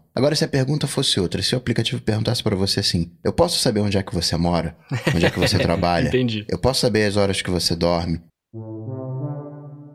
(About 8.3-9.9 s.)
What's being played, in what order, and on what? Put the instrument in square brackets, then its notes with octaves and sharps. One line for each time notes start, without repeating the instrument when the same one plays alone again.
[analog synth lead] A2
C3
D3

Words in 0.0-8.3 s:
Agora, se a pergunta fosse outra, se o aplicativo perguntasse para você assim: Eu posso saber onde é que você mora? Onde é que você trabalha? Entendi. Eu posso saber as horas que você dorme?